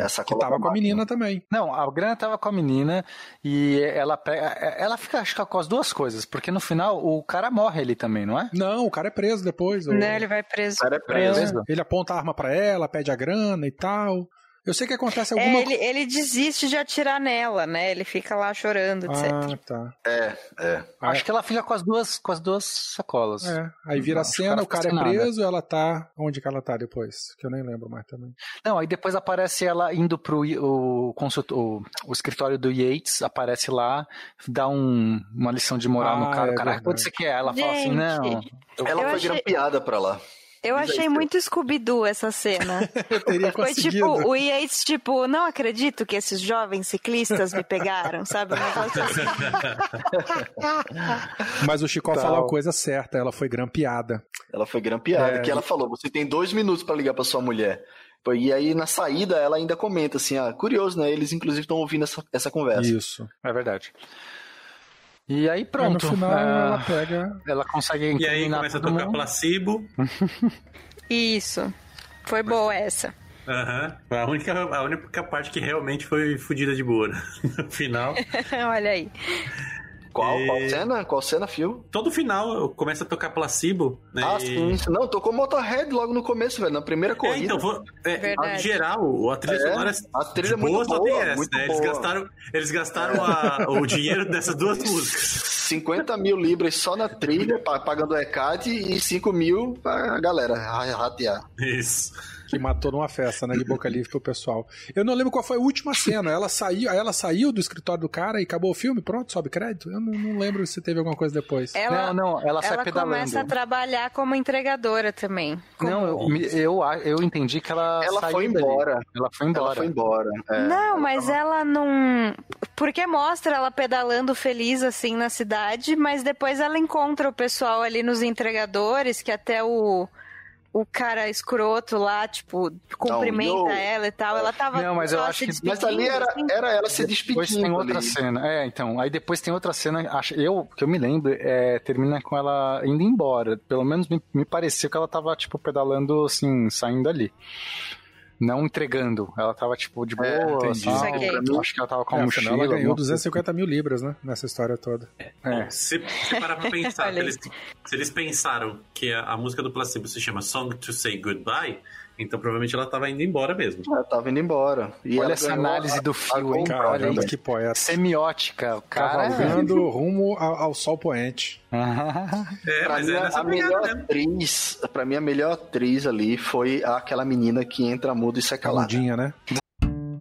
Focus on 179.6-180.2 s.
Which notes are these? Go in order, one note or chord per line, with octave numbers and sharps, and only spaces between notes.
D3